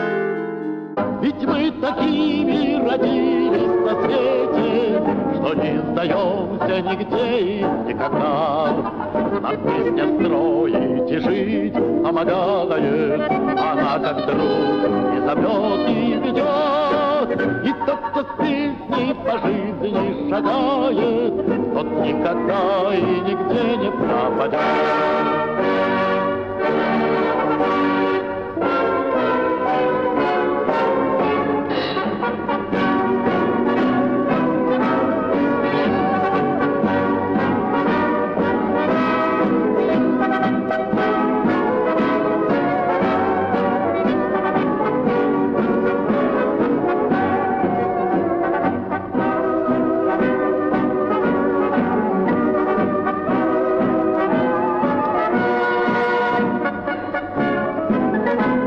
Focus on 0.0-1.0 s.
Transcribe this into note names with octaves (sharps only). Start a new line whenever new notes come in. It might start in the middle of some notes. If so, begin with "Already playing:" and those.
Already playing: E3 G#3 C4 F4 A4
G4
E4
D#4